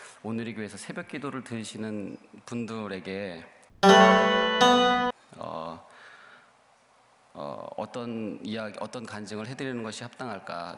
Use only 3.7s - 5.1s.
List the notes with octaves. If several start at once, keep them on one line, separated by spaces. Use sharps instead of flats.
G3
A3 B4
C#5
B4
B3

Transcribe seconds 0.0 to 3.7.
오늘의 교회에서 새벽 기도를 들으시는 분들에게